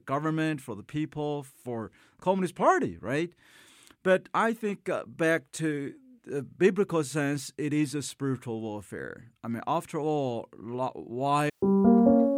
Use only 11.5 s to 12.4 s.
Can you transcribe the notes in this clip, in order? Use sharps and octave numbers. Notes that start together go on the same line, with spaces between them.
G3
A#3
C#4